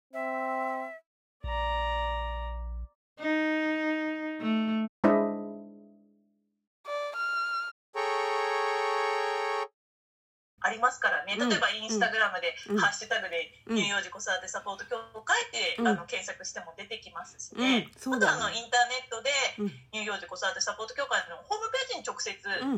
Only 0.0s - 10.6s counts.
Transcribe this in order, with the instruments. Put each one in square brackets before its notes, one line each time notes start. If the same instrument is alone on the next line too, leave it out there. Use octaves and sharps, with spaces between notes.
[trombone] C4 [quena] E5
[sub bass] A#1 [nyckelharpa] D5 A#5
[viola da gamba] D#4
A3
[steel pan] G#3 D4 E4 C5 D#5 E5
[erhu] D5
F6
[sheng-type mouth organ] G#4 A4 C#5 G5 A#5 C#6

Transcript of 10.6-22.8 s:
ありますからね。うん。例えばインスタグラムで、うん。ハッシュタグでうん。乳幼児子育てサポート協会って、うん。あの検索しても出てきますしね。うん。そうだね。あとはあのインターネットで、うん。乳幼児子育てサポート協会のホームページに直接ん。